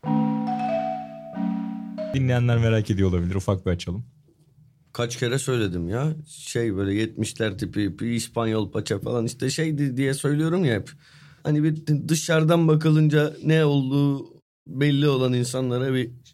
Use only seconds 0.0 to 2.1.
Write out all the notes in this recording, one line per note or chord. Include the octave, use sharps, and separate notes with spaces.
D#3 A3 C#4
F#5
F#5
E5
F#3 A3 C#4
D#5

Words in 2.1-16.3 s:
Dinleyenler merak ediyor olabilir. Ufak bir açalım. Kaç kere söyledim ya. Şey böyle 70'ler tipi bir İspanyol paça falan işte şeydi diye söylüyorum ya hep. Hani bir dışarıdan bakılınca ne olduğu belli olan insanlara bir